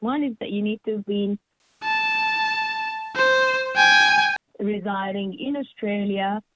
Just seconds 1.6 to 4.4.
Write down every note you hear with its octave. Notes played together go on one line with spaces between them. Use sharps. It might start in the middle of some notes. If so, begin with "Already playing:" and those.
A5
C5
G5 G#5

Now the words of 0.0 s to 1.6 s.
One is that you need to be